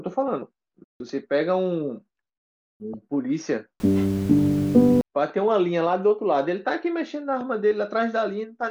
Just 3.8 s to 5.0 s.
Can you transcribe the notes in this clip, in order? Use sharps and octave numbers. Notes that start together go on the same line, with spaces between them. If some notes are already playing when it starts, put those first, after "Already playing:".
G2
D3
B3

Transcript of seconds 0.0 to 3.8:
tô falando. Você pega um, um polícia